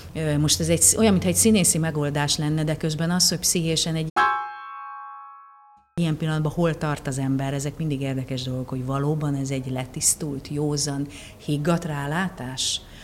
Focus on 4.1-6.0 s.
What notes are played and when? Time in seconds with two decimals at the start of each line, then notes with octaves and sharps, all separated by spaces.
4.16 G#5 C6 C#6 E6 G6 G#6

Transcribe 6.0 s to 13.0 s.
ilyen pillanatban hol tart az ember, ezek mindig érdekes dolgok, hogy valóban ez egy letisztult, józan, higgadt rálátás?